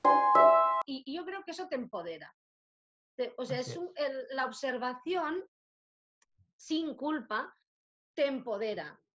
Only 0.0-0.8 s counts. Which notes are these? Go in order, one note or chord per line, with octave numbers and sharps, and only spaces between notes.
G#5 C6
E5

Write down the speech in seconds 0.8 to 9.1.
Y, yo creo que eso te empodera. o sea, es la observación sin culpa te empodera,